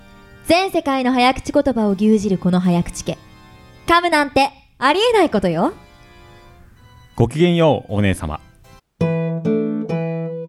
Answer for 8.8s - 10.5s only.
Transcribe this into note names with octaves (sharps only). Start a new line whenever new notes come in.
E3 B4
A3 D4
E3 B4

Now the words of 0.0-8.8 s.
全世界の早口言葉を牛耳るこの早口家。噛むなんてありえないことよ。ごきげんようお姉様